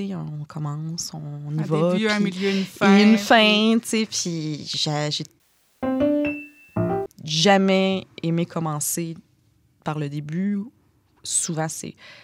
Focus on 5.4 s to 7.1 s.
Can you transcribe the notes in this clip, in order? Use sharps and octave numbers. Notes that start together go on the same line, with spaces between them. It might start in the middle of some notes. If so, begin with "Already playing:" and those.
C4
D4
E7
A#1
G4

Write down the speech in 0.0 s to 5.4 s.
On commence, on y Un va. début, un milieu, une fin. et une fin, tu sais. Puis j'ai